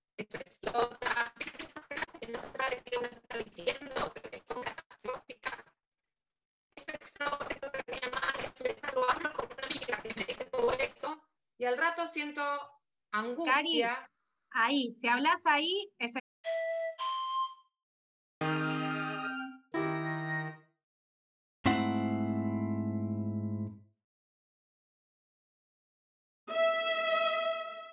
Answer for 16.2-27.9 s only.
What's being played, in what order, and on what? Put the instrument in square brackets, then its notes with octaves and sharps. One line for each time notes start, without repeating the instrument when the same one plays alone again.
[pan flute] E5
C6
[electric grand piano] D#3 [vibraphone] C4 [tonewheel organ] G#4 D#5 D#6 [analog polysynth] G5 F6
[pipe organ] D#3 A#6 [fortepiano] E4 G4
[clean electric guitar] G#2 A3 C4 E4 F#5
[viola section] E5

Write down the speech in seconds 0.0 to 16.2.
esto explota. Esas frases que no se sabe qué uno está diciendo, pero que son catastróficas. Esto explota, esto termina mal, esto es hablo con una amiga que me dice todo eso, y al rato siento angustia ahí, si hablas ahí, se